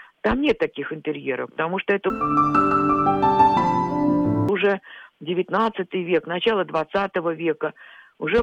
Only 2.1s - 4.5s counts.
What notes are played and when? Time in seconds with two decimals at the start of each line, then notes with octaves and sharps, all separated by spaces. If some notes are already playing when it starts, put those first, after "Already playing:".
Already playing: A3 C4 E6
2.21 D3 D6
2.37 D3 D6
2.55 G3 E6
2.71 D3 E6
2.88 D3 D6
3.06 G3 G5
3.22 C3 A5
3.39 C3 A5
3.56 F3 B5
3.74 C3
3.90 D4
4.08 F3
4.25 A2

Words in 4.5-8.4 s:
уже 19 век, начало 20 века. Уже